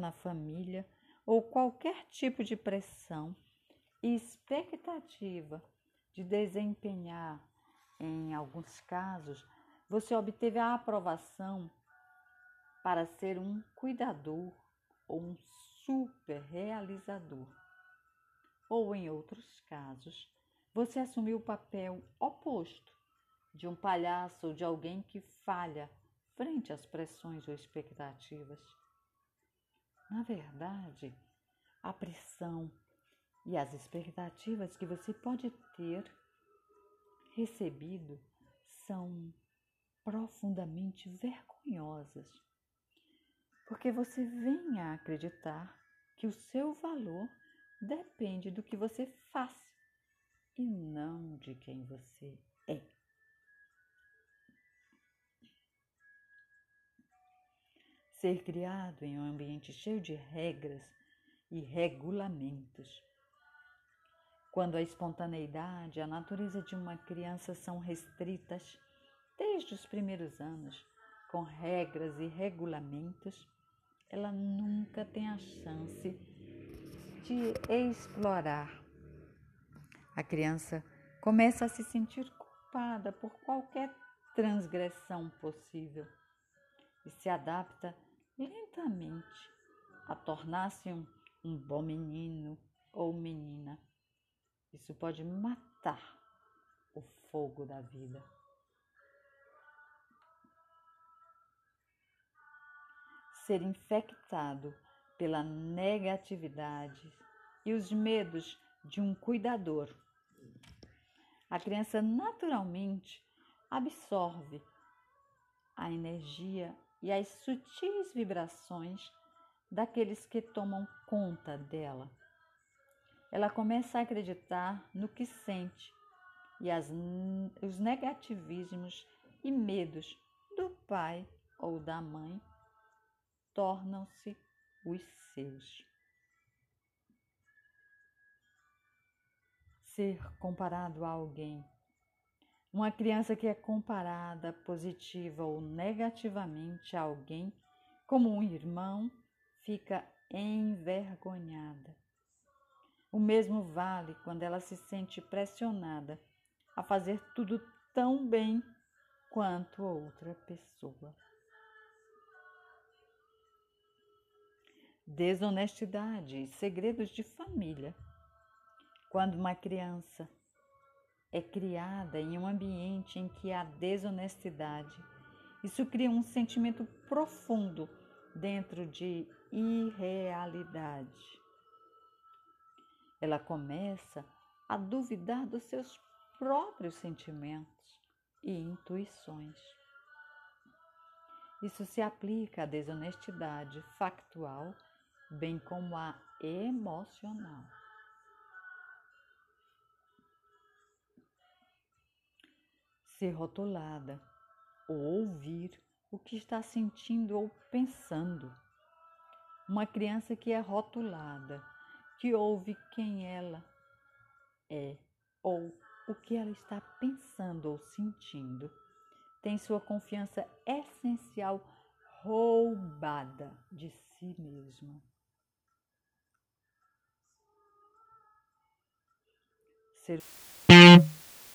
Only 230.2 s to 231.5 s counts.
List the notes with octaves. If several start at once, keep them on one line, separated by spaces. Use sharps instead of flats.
F3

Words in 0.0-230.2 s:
na família ou qualquer tipo de pressão e expectativa de desempenhar, em alguns casos, você obteve a aprovação para ser um cuidador ou um super realizador. Ou em outros casos, você assumiu o papel oposto de um palhaço ou de alguém que falha frente às pressões ou expectativas. Na verdade, a pressão e as expectativas que você pode ter recebido são profundamente vergonhosas, porque você vem a acreditar que o seu valor depende do que você faz e não de quem você é. Ser criado em um ambiente cheio de regras e regulamentos. Quando a espontaneidade e a natureza de uma criança são restritas, desde os primeiros anos, com regras e regulamentos, ela nunca tem a chance de explorar. A criança começa a se sentir culpada por qualquer transgressão possível e se adapta lentamente a tornar-se um, um bom menino ou menina. Isso pode matar o fogo da vida. ser infectado pela negatividade e os medos de um cuidador. A criança naturalmente absorve a energia e as sutis vibrações daqueles que tomam conta dela. Ela começa a acreditar no que sente e as, os negativismos e medos do pai ou da mãe tornam-se os seus. Ser comparado a alguém. Uma criança que é comparada positiva ou negativamente a alguém, como um irmão, fica envergonhada. O mesmo vale quando ela se sente pressionada a fazer tudo tão bem quanto outra pessoa. Desonestidade e segredos de família. Quando uma criança é criada em um ambiente em que há desonestidade, isso cria um sentimento profundo dentro de irrealidade. Ela começa a duvidar dos seus próprios sentimentos e intuições. Isso se aplica à desonestidade factual bem como a emocional. Ser rotulada ou ouvir o que está sentindo ou pensando. Uma criança que é rotulada, que ouve quem ela é ou o que ela está pensando ou sentindo, tem sua confiança essencial roubada de si mesma. Ser